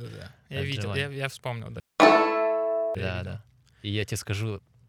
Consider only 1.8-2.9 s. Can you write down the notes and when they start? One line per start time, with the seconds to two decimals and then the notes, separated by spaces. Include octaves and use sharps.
2.00 A3 E4 A4